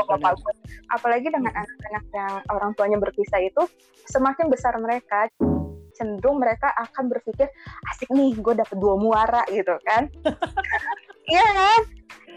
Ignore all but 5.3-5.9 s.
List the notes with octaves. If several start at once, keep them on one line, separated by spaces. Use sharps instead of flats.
E2 D#3 G#3 C#4 E4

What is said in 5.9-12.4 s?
cenderung mereka akan berpikir asik nih gue dapet dua muara gitu kan. Iya kan